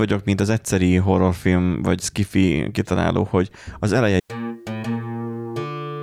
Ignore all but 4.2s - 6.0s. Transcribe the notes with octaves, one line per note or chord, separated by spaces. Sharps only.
A#2
A2
A#2
D3